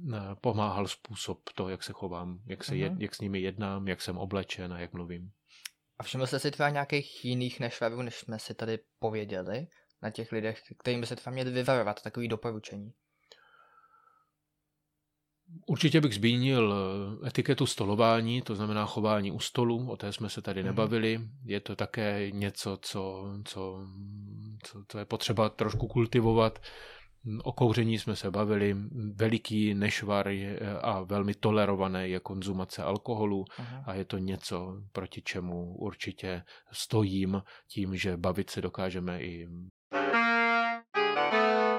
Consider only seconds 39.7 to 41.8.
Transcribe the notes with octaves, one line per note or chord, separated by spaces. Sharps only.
G2 C#3
A#3
D3 G#3 G4 G#4
D2 A2 D3 B3 D5 F#5
A3 B3